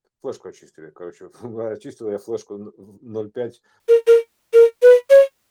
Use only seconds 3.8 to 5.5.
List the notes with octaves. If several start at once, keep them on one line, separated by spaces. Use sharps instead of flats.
A#4
A#4
A#4
B4
C#5